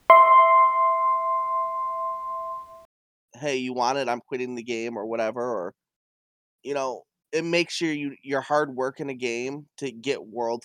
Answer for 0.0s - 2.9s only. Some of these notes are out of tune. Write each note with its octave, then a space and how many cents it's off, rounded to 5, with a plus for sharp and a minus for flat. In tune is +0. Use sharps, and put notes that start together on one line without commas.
E5 +0 C6 +0